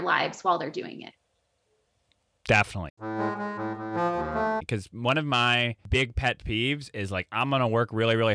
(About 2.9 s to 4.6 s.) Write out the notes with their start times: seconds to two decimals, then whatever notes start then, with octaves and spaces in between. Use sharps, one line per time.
3.00 A2
3.19 G#3
3.38 G#3
3.57 A2
3.77 A2
3.95 F3
4.15 D#2
4.34 A3